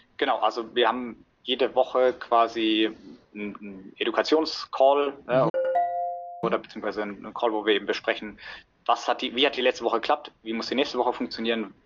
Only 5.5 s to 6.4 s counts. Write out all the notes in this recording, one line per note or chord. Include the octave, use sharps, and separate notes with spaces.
C5
C5
F5